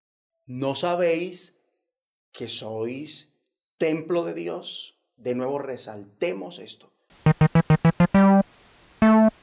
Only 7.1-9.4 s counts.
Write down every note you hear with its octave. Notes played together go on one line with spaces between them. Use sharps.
D#3
D#3
E3
D#3
E3
F3
G3
A3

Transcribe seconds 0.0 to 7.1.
¿No sabéis que sois templo de Dios? De nuevo resaltemos esto.